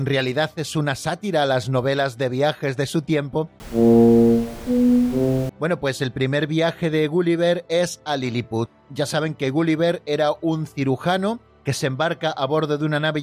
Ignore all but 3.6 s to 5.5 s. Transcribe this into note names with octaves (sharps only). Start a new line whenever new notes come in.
A#2
B3
C3